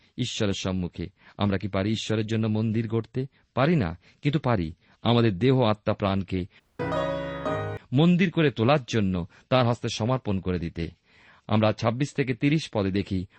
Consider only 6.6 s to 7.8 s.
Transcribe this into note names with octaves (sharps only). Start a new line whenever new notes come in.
C#2 C#3 E3 B4
D#5
C#5
G#2 D#3 G#3 D#5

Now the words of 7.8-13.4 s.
মন্দির করে তোলার জন্য তার হস্তে সমর্পণ করে দিতে। আমরা ২৬ থেকে তিরিশ পদে দেখি,